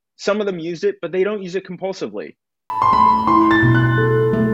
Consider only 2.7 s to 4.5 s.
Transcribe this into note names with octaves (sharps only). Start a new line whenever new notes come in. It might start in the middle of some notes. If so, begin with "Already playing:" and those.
Already playing: A5 B5
C6
A3 B5
E4 C6
A6
B2
F#6
A4
A3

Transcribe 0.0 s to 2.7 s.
Some of them use it, but they don't use it compulsively.